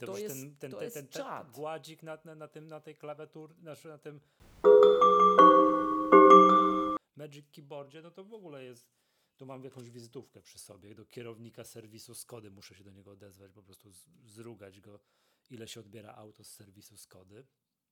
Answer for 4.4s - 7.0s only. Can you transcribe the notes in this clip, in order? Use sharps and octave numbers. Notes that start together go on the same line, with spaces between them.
F4 G#4 B4 D#6
D#6
D6
D6
D#4 G4 C5 C#6
D#4 G4 C5 D6
D6
D#6